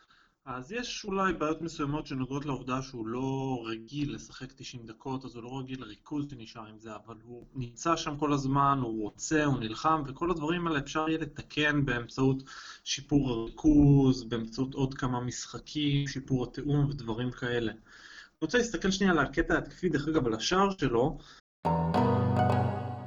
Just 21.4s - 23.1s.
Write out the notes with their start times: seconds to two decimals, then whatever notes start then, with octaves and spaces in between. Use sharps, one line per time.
21.65 E2 D3 A#5
21.94 G2 B2 B3 E4 A#4
22.36 D#3 F#5
22.50 B3 C#4